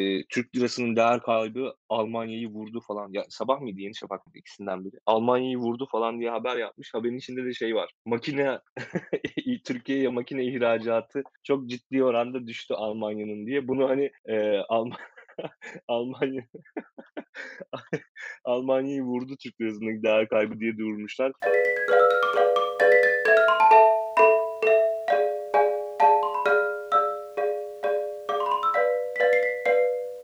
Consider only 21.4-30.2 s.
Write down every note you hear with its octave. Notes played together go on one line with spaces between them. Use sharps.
G#4 B4 D5 F5 A6
B6
B6
G#6
G#4 B4 D5 F5 F6
E6
F6
D6
G#4 B4 D5 F5 D6
D6
G#4 B4 D5 F5 A6
B6
A6
A4 E5 G#6
F6
C6
A5
A4 E5 A5
A4 E5 B5
A4 E5
G#4 D5 F5
G#4 D5 F5 G#5
G#4 D5 F5 A5
C6
B5
G#4 D5 F5 F6
G#4 D5 F5 E6
G#4 D5 F5
G#4 D5 F5
G#4 D5 F5 D6
C6
B5
C6
E6
B4 D5 F5 B6
B6
B4 D5 F5 A6
C7
B6
B4 D5 F5 C7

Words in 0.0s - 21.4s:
Türk lirasının değer kaybı Almanya'yı vurdu falan. Ya sabah mıydı Yeni Şafak mıydı ikisinden biri. Almanya'yı vurdu falan diye haber yapmış. Haberin içinde de şey var. Makine Türkiye'ye makine ihracatı çok ciddi oranda düştü Almanya'nın diye. Bunu hani e, Alman Almanya Almanya'yı vurdu Türk lirasındaki değer kaybı diye durmuşlar.